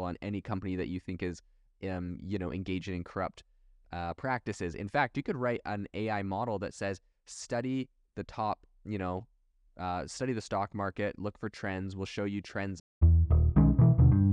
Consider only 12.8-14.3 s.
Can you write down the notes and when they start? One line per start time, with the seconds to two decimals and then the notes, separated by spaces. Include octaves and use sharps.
13.02 E2
13.31 D#1
13.56 B1 D#3 G#3 C#4
13.79 B2 E3
13.98 D#2 B2 D3
14.12 G2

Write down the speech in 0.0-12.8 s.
on any company that you think is, um, you know, engaging in corrupt uh, practices. In fact, you could write an AI model that says study the top, you know, uh, study the stock market, look for trends. We'll show you trends